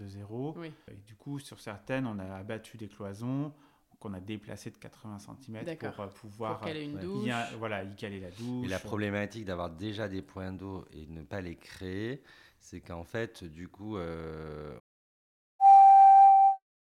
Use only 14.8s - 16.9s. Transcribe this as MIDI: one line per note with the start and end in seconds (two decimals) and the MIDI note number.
15.62 16.48 79